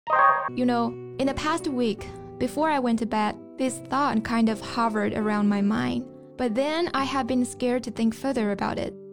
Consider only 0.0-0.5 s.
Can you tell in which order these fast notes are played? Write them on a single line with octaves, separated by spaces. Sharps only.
A#5 D#5 C5 G5 C#5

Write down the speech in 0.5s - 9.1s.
You know, in the past week, before I went to bed, this thought kind of hovered around my mind. But then I have been scared to think further about it.